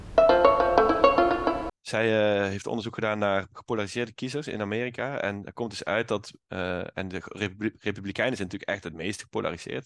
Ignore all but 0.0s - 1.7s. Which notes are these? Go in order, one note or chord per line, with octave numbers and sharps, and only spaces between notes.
E5
F3
C#5
F3
A3
E4
C#5
F4
F4
E4